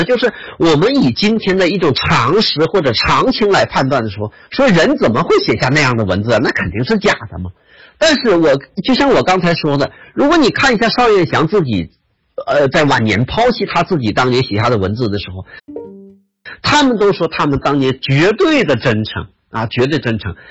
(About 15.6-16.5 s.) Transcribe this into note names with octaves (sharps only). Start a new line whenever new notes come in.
D4
A#4
G3